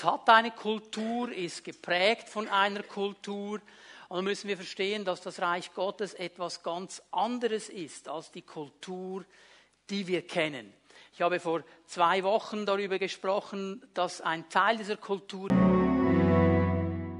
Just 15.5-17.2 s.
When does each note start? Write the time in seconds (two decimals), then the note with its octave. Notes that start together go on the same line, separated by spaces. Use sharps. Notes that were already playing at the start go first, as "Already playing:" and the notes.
Already playing: D2 C3 F#3 C4 F#4
15.98 F#2 E3 B3 E4